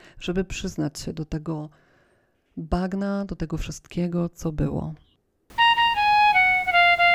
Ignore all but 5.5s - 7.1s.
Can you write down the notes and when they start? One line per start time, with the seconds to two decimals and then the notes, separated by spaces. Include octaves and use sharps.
5.58 A#5
5.77 A#5
5.96 G#5
6.34 F#5
6.66 F#5
6.73 F5
6.98 F5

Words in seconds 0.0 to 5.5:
żeby przyznać się do tego bagna, do tego wszystkiego, co było.